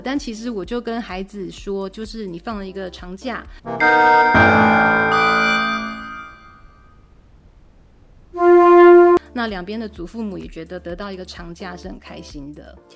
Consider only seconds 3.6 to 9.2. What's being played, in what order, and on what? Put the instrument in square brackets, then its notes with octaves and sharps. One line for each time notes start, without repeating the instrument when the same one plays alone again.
[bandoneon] C3 E3 A#3
[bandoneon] B3 D#4 A#4 [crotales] G6 C7
[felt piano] A1 [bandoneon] E3 D4 [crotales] F6 G6 D7
[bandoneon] D6 F#6 [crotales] D#6
[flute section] F4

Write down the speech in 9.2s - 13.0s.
那两边的祖父母也觉得得到一个长假是很开心的。